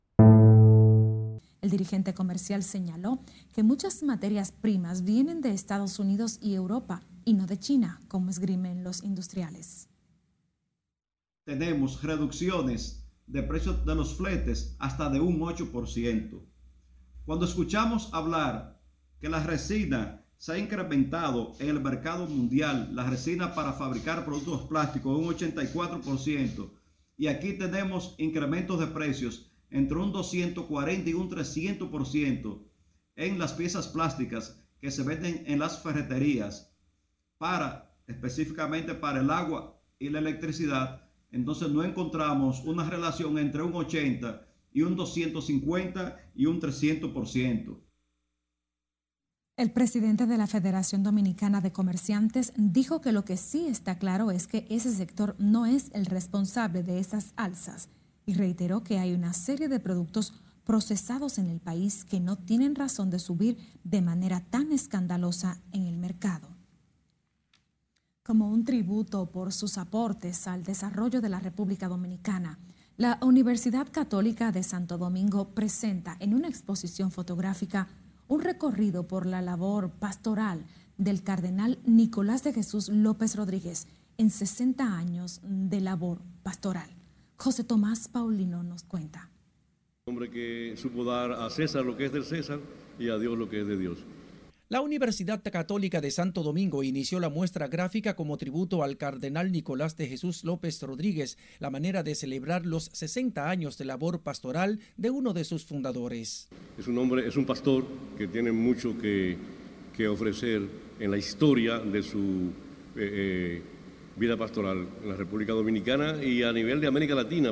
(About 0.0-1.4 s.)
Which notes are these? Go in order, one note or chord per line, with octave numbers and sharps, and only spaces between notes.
A2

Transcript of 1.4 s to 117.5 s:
El dirigente comercial señaló que muchas materias primas vienen de Estados Unidos y Europa y no de China, como esgrimen los industriales. Tenemos reducciones de precios de los fletes hasta de un 8%. Cuando escuchamos hablar que la resina se ha incrementado en el mercado mundial, la resina para fabricar productos plásticos un 84%, y aquí tenemos incrementos de precios entre un 240 y un 300% en las piezas plásticas que se venden en las ferreterías para específicamente para el agua y la electricidad, entonces no encontramos una relación entre un 80 y un 250 y un 300%. El presidente de la Federación Dominicana de Comerciantes dijo que lo que sí está claro es que ese sector no es el responsable de esas alzas y reiteró que hay una serie de productos procesados en el país que no tienen razón de subir de manera tan escandalosa en el mercado. Como un tributo por sus aportes al desarrollo de la República Dominicana, la Universidad Católica de Santo Domingo presenta en una exposición fotográfica un recorrido por la labor pastoral del cardenal Nicolás de Jesús López Rodríguez en 60 años de labor pastoral. José Tomás Paulino nos cuenta. Hombre que supo dar a César lo que es del César y a Dios lo que es de Dios. La Universidad Católica de Santo Domingo inició la muestra gráfica como tributo al cardenal Nicolás de Jesús López Rodríguez, la manera de celebrar los 60 años de labor pastoral de uno de sus fundadores. Es un hombre, es un pastor que tiene mucho que, ofrecer en la historia de su eh, eh, vida pastoral en la República Dominicana y a nivel de América Latina,